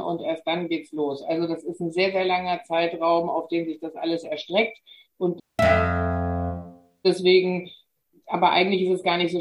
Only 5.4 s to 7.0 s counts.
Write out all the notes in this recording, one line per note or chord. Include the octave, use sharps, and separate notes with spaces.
F2 E5